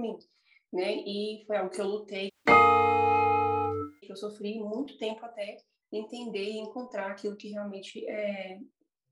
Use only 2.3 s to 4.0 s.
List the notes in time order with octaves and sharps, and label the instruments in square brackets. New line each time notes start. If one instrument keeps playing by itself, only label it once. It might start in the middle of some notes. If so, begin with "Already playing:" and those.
[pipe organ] G2 A4 [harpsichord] A#3 [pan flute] G#5 [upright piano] D#6 C7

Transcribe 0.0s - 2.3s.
mim, né? E foi algo que eu lutei,